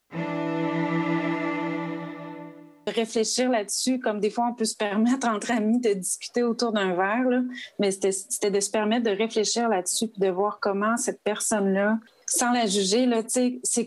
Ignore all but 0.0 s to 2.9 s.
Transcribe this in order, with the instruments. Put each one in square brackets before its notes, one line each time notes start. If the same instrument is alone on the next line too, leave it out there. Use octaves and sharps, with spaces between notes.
[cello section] E3 D4